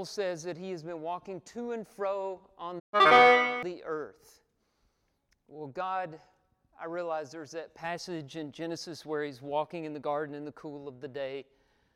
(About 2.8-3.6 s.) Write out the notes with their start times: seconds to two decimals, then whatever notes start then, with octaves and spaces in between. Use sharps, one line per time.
2.94 G#3
3.00 G4
3.05 D#3
3.11 B3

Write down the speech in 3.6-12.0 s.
the earth. Well, God, I realize there's that passage in Genesis where he's walking in the garden in the cool of the day,